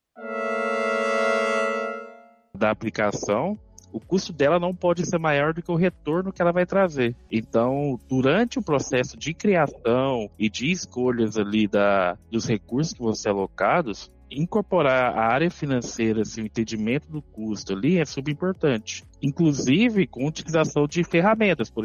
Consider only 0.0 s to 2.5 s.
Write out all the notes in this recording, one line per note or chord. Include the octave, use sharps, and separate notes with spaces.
A3 A#3 C#5 E5 F5